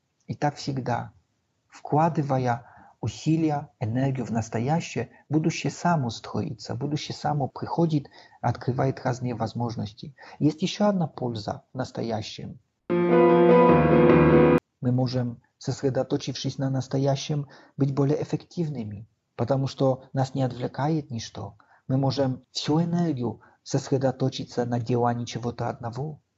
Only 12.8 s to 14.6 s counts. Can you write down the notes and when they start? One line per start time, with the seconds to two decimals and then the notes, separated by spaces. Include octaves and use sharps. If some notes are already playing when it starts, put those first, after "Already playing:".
12.90 F3
13.09 B3 F4 B4
13.29 F3
13.49 B3 F4 B4
13.69 D#2
13.89 C#3 F3 B3
14.10 D#2
14.29 C#3 F3 B3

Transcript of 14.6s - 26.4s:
Мы можем, сосредоточившись на настоящем, быть более эффективными, потому что нас не отвлекает ничто. Мы можем всю энергию сосредоточиться на делании чего-то одного.